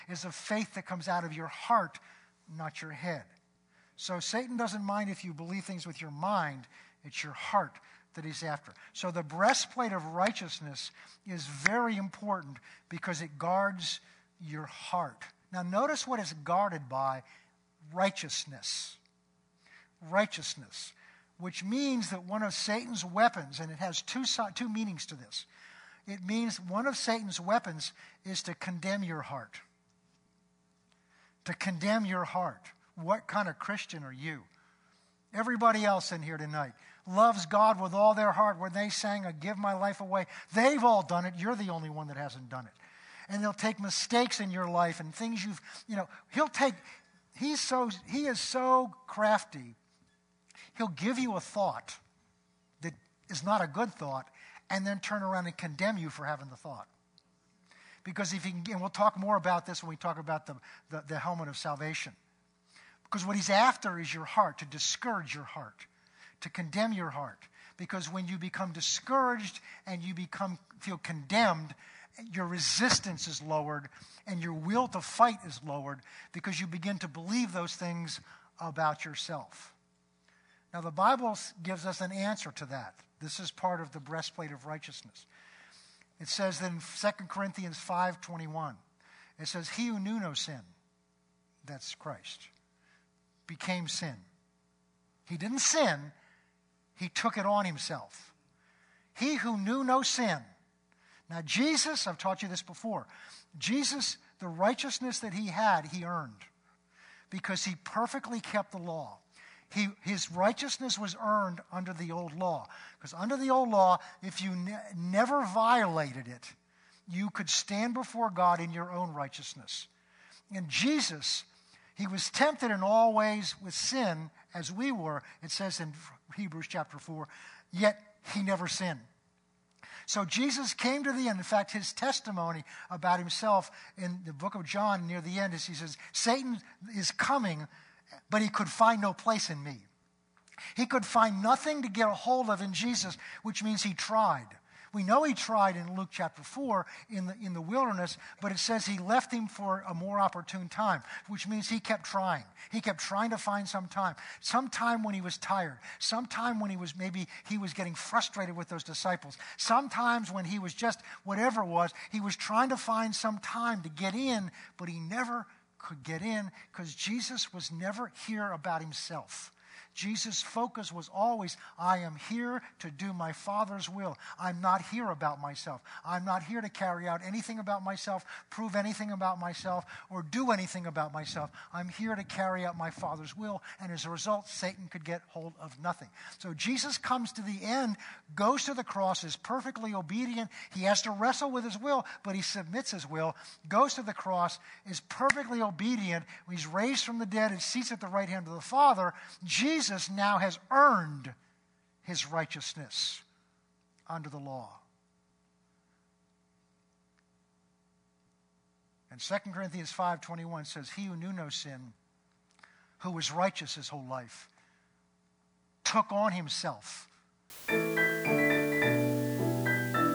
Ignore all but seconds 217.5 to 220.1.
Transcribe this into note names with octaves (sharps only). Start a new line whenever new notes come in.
E3 A3 E4 A6 D7
G6 B6
D3 A3 D4 D7
B6
A6 D7
B6
B2 A3 D4 A6 D7
B2 G3 E4
G6 B6
E3 B3 D4 E6 A6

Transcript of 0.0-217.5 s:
is a faith that comes out of your heart, not your head. So Satan doesn't mind if you believe things with your mind, it's your heart that he's after. So the breastplate of righteousness is very important because it guards your heart. Now, notice what is guarded by righteousness. Righteousness, which means that one of Satan's weapons, and it has two, two meanings to this. It means one of Satan's weapons is to condemn your heart. To condemn your heart. What kind of Christian are you? Everybody else in here tonight loves God with all their heart. When they sang, I give my life away, they've all done it. You're the only one that hasn't done it. And they'll take mistakes in your life and things you've, you know, he'll take, he's so, he is so crafty. He'll give you a thought that is not a good thought and then turn around and condemn you for having the thought. Because if he can, and we'll talk more about this when we talk about the, the, the helmet of salvation. Because what he's after is your heart, to discourage your heart, to condemn your heart. Because when you become discouraged and you become feel condemned, your resistance is lowered and your will to fight is lowered because you begin to believe those things about yourself. Now the Bible gives us an answer to that. This is part of the breastplate of righteousness. It says that in 2 Corinthians 5:21, it says, "He who knew no sin, that's Christ, became sin. He didn't sin, he took it on himself. He who knew no sin. Now, Jesus, I've taught you this before, Jesus, the righteousness that he had, he earned because he perfectly kept the law. He, his righteousness was earned under the old law. Because under the old law, if you ne- never violated it, you could stand before God in your own righteousness. And Jesus He was tempted in all ways with sin as we were, it says in Hebrews chapter 4, yet he never sinned. So Jesus came to the end. In fact, his testimony about himself in the book of John near the end is he says, Satan is coming, but he could find no place in me. He could find nothing to get a hold of in Jesus, which means he tried. We know he tried in Luke chapter 4 in the, in the wilderness, but it says he left him for a more opportune time, which means he kept trying. He kept trying to find some time. Some time when he was tired. Some time when he was maybe he was getting frustrated with those disciples. Sometimes when he was just whatever it was, he was trying to find some time to get in, but he never could get in because Jesus was never here about himself. Jesus' focus was always, I am here to do my Father's will. I'm not here about myself. I'm not here to carry out anything about myself, prove anything about myself, or do anything about myself. I'm here to carry out my Father's will. And as a result, Satan could get hold of nothing. So Jesus comes to the end, goes to the cross, is perfectly obedient. He has to wrestle with his will, but he submits his will, goes to the cross, is perfectly obedient. He's raised from the dead and seats at the right hand of the Father. Jesus Jesus now has earned his righteousness under the law. And 2 Corinthians 5:21 says he who knew no sin who was righteous his whole life took on himself